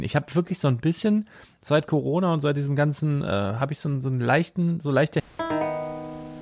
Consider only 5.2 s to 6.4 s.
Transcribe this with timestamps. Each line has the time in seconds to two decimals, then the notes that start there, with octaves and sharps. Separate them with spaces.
5.39 E4
5.50 D#3
5.61 B3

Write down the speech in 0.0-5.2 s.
Ich habe wirklich so ein bisschen seit Corona und seit diesem ganzen, äh, habe ich so, so einen leichten, so leichte